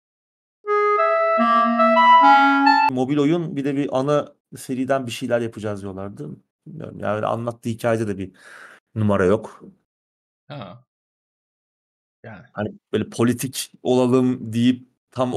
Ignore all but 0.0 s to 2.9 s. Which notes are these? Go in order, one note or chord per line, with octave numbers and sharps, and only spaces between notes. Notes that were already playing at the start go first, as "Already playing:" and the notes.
G#4
E5
A#3
E5
B5
C#4
A5